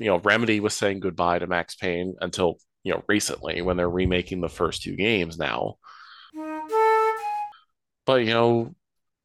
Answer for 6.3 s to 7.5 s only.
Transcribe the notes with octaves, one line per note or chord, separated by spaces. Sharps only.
D#4
A4
G#5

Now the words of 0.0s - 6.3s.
You know, Remedy was saying goodbye to Max Payne until, you know, recently when they're remaking the first two games now.